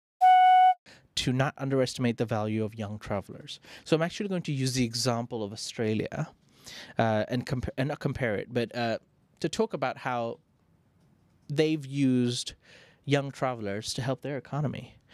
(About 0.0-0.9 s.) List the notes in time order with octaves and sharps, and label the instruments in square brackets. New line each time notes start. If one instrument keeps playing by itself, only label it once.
[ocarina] F#5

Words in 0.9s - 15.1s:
to not underestimate the value of young travelers. So I'm actually going to use the example of Australia uh, and compare and not compare it, but uh, to talk about how they've used young travelers to help their economy.